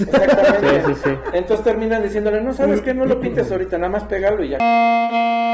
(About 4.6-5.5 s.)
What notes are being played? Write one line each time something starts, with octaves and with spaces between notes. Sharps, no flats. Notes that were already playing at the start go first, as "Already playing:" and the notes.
Already playing: A#3
A#3